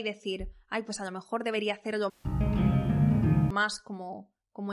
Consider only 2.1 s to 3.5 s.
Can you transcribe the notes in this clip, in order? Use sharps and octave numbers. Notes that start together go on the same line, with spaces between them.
F#1 B1
D1 A#1 G#3
F#1 C2 D3 F3
G1 D3 G#3 A#3
F2 A2 G#3
C#2 D#3 F3